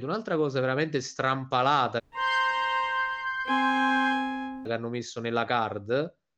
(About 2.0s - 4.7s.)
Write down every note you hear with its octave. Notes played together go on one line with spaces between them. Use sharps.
C5 A#5 C6 G6
C4 G#5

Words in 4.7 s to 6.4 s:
che hanno messo nella card,